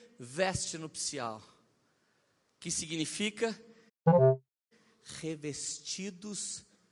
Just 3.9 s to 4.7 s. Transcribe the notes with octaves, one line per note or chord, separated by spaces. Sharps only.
E3
F3
C3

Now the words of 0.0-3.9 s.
veste nupcial, que significa